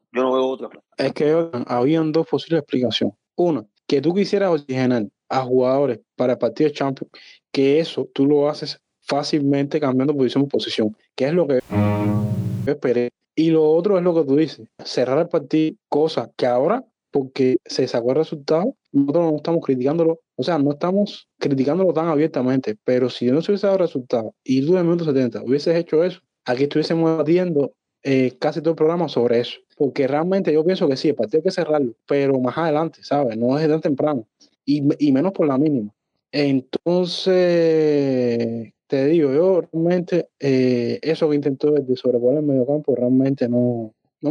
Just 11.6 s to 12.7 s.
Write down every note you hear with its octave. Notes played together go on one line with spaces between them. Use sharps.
G#2 F#3
D#4
A#2
C3
F#3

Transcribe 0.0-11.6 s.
Yo no veo otra. Es que habían dos posibles explicaciones. Una, que tú quisieras oxigenar a jugadores para el partido de Champions, que eso tú lo haces fácilmente cambiando posición por posición, que es lo que yo